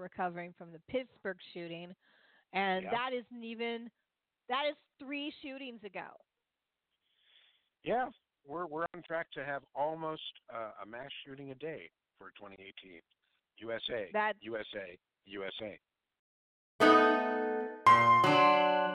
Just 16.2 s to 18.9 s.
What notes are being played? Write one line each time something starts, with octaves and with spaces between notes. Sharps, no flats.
A3 B3 D#4
A#2 C6
F#3 D4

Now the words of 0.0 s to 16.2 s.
recovering from the Pittsburgh shooting, and Yeah. that isn't even that is three shootings ago. Yeah, we're we're on track to have almost uh, a mass shooting a day for 2018. USA, That's- USA, USA.